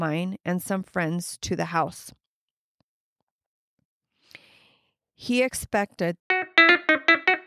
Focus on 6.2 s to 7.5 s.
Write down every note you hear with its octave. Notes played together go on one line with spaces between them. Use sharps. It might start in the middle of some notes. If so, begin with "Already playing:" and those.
F#4
E4
F4
D#4
E4
F#4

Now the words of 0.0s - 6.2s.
mine and some friends to the house. He expected